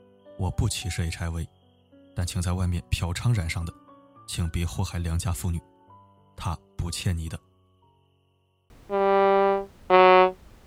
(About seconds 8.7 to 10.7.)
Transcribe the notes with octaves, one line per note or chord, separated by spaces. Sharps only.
G3
F#3